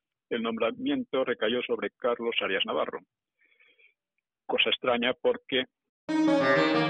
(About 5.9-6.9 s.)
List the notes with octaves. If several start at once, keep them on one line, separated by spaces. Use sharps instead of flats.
D#4
C#4
C3
D#3
A#3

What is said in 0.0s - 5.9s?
el nombramiento recayó sobre Carlos Arias Navarro. Cosa extraña porque